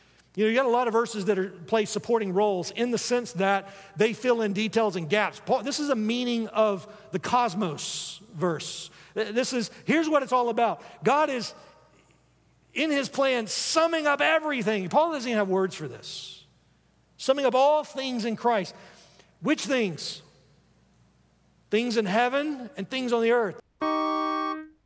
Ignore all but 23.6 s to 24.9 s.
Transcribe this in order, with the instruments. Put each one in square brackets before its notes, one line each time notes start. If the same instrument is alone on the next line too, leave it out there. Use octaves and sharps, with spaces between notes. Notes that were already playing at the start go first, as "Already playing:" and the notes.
[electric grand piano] D#4 [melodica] G4 C#6